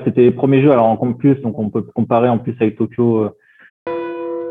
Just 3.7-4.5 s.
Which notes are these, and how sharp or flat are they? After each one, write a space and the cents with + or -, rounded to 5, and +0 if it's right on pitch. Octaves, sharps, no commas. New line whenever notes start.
F4 -35 B4 +0